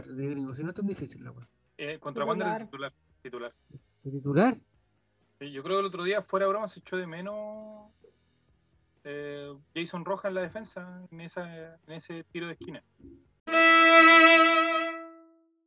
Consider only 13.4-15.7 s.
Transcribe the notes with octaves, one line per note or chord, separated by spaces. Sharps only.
E4 E5